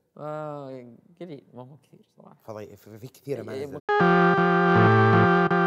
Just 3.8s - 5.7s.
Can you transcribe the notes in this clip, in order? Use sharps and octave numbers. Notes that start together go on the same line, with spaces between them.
G#4
F3 G4
F3
A2
F3
F3 G4